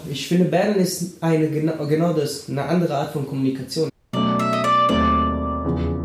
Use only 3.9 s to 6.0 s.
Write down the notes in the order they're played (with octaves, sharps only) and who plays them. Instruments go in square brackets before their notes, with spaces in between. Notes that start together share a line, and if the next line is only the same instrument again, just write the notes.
[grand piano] B2 F#3 A3 C#4 [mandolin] D5
[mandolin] E5
D#5
D5
[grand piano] D#2 D#3 F#3 A3 C4 [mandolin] D5
[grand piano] E2 C#3 F3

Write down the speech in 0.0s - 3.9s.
Ich finde, Battlen ist eine genau, genau das, eine andere Art von Kommunikation.